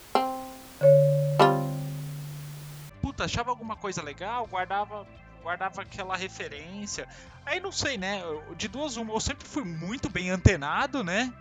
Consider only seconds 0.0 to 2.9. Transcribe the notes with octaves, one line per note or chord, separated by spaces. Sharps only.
C4
D3 C#5
G3 C4 F4